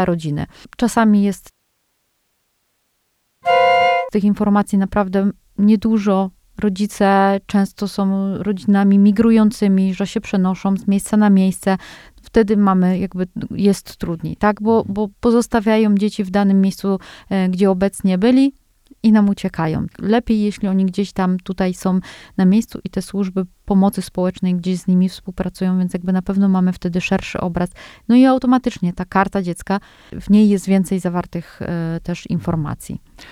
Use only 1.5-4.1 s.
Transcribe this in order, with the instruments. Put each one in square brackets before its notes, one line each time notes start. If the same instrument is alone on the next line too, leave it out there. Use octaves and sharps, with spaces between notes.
[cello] B4 C5 [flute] F5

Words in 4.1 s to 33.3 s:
tych informacji naprawdę niedużo, rodzice często są rodzinami migrującymi, że się przenoszą z miejsca na miejsce, wtedy mamy, jakby jest trudniej, tak? Bo, bo pozostawiają dzieci w danym miejscu, e, gdzie obecnie byli i nam uciekają. Lepiej, jeśli oni gdzieś tam tutaj są na miejscu i te służby pomocy społecznej gdzieś z nimi współpracują, więc jakby na pewno mamy wtedy szerszy obraz. No i automatycznie ta karta dziecka, w niej jest więcej zawartych e, też informacji.